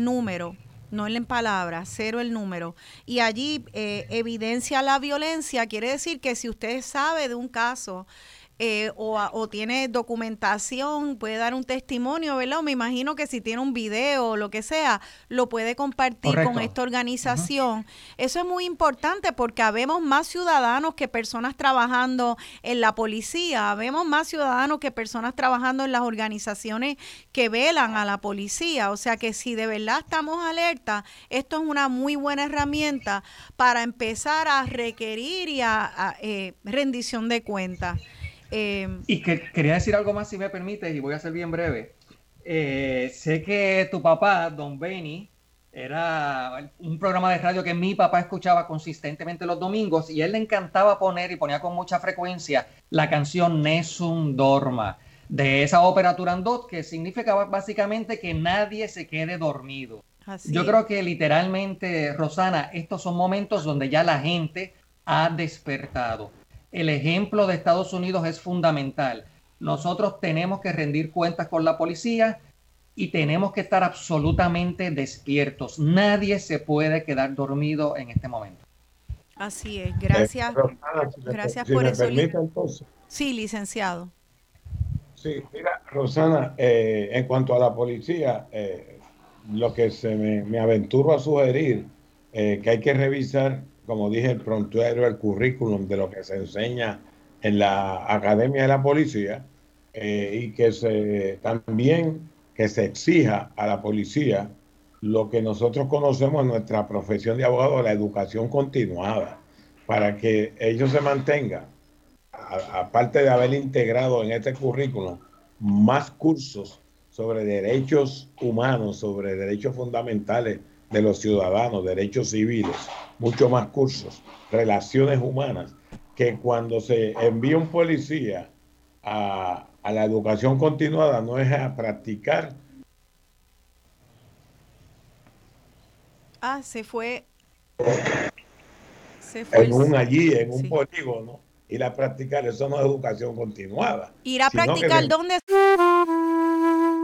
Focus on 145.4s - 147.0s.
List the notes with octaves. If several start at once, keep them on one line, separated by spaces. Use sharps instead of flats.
G4
F4
E4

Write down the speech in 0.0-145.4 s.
número no en palabras, cero el número, y allí eh, evidencia la violencia, quiere decir que si usted sabe de un caso eh, o, tiene documentación, puede dar un testimonio, ¿verdad? O me imagino que si tiene un video o lo que sea, lo puede compartir con esta organización. Eso es muy importante porque habemos más ciudadanos que personas trabajando en la policía, habemos más ciudadanos que personas trabajando en las organizaciones que velan a la policía. O sea que si de verdad estamos alerta, esto es una muy buena herramienta para empezar a requerir y a, eh, rendición de cuentas. Em, y que, quería decir algo más, si me permite, y voy a ser bien breve. Eh, sé que tu papá, Don Benny, era un programa de radio que mi papá escuchaba consistentemente los domingos y él le encantaba poner y ponía con mucha frecuencia la canción Nessun Dorma de esa ópera Turandot que significa básicamente que nadie se quede dormido. Yo creo que literalmente, Rosana, estos son momentos donde ya la gente ha despertado el ejemplo de Estados Unidos es fundamental. Nosotros tenemos que rendir cuentas con la policía y tenemos que estar absolutamente despiertos. Nadie se puede quedar dormido en este momento. Así es, gracias. gracias por eso. Sí, licenciado. Sí, mira, Rosana, eh, en cuanto a la policía, eh, lo que se me, aventuro a sugerir, eh, que hay que revisar como dije, el prontuario, el currículum de lo que se enseña en la Academia de la Policía eh, y que se también que se exija a la policía lo que nosotros conocemos en nuestra profesión de abogado, la educación continuada, para que ellos se mantengan, aparte de haber integrado en este currículum más cursos sobre derechos humanos, sobre derechos fundamentales de los ciudadanos, derechos civiles, mucho más cursos, relaciones humanas, que cuando se envía un policía a, la educación continuada no es a practicar. Ah, se fue. Se fue en un allí, en un polígono, ir a practicar, eso no es educación continuada. ¿Ir a practicar dónde?